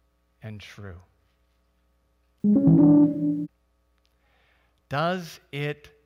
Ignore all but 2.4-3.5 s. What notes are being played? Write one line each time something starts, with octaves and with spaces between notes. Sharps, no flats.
G#3
C#4
E3
D4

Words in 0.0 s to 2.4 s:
and true?